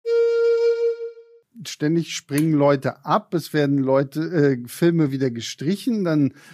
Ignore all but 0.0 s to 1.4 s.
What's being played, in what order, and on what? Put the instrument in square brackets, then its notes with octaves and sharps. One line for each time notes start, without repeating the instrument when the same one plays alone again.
[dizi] A#4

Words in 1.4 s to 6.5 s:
ständig springen Leute ab, es werden Leute, äh, Filme wieder gestrichen, dann